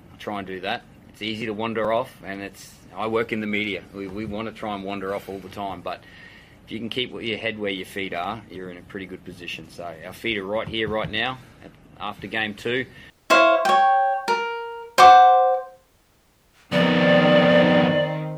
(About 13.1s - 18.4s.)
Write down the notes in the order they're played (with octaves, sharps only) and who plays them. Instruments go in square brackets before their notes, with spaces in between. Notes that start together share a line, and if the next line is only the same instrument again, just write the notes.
[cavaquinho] E4 C5 C#5 F5
C#5 G5
A#4
C5 F#5 D6
[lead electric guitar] F2 B3 [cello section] D#3 C4 [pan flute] D5